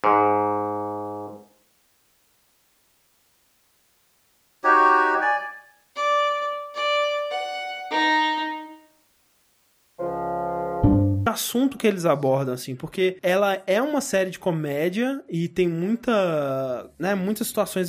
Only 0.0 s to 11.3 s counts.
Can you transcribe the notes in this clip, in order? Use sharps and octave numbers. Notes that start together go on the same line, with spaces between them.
G#2
D#4 F#4 G4 C#5
D5 G#5
D5
D5
F#5
D#4
C#2 F3
G2 D4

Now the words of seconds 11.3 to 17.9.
assunto que eles abordam, assim, porque ela é uma série de comédia e tem muita, né, muitas situações